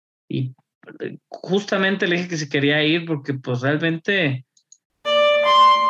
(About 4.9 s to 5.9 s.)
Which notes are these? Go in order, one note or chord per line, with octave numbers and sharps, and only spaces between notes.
D5
C6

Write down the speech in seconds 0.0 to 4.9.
Y eh, justamente le dije que se quería ir porque pues realmente